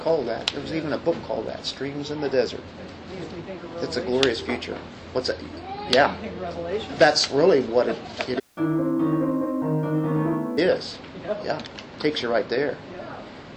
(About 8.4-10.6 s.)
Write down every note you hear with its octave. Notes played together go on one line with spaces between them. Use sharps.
D#3 D4 E4
C4
D#3 C#4 D#4
C4
C4
D#3
D#3 C4 D4
C4 D4
D#3 B3 C#4
A3 B3
E4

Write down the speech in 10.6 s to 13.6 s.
is. Yeah. Yeah. Takes you right there. Yeah.